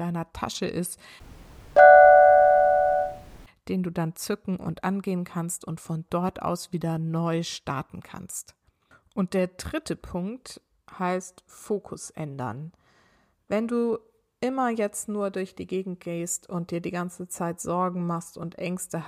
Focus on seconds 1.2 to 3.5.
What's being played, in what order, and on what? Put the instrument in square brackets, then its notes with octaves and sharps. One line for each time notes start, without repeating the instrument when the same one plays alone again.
[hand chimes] D5 E5 F#5 F#6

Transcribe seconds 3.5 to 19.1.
den du dann zücken und angehen kannst und von dort aus wieder neu starten kannst. Und der dritte Punkt heißt Fokus ändern. Wenn du immer jetzt nur durch die Gegend gehst und dir die ganze Zeit Sorgen machst und Ängste